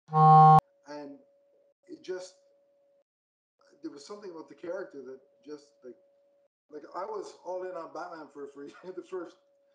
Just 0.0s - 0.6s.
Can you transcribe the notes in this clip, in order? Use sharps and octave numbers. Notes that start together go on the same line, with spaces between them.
D#3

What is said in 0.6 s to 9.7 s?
and it just there was something about the character that just like like I was all in on Batman for for the first